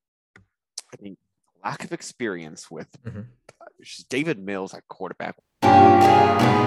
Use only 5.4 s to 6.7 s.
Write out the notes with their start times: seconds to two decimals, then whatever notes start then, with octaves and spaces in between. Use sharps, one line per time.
5.62 G2 A#2 A#3 C#4 G4
6.01 A#2 A#3 D#4 G#4
6.39 G#2 B2 G#3 B3 D#4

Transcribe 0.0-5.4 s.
I think lack of experience with Mhm. Davis Mills at quarterback.